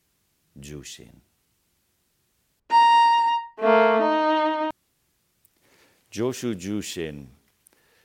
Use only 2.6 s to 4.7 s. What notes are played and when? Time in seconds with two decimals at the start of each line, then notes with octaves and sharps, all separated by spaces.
2.71 A#5
3.60 A3 A#3
4.01 D#4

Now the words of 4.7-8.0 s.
Joshu Jushin